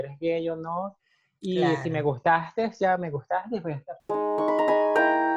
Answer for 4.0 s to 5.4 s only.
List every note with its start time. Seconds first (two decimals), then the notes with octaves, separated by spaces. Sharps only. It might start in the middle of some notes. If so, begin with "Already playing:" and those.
4.09 G#3 D#4
4.38 G#3 D#4 C#6
4.48 B5
4.59 A#5
4.68 G#3 D#4 G#5 B5
4.95 A#3 E4 G5 A#5